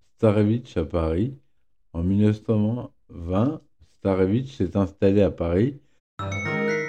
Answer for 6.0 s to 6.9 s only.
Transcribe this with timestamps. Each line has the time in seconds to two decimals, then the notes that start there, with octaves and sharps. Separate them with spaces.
6.19 G2 E3 G3 E6
6.31 G#2 E6 C#7
6.45 D#3 G#3 C#4 F4 A#4 A#6
6.68 E4 F#6 B6 C7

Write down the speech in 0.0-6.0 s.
Starevich à Paris. En 1920, Starevich s'est installé à Paris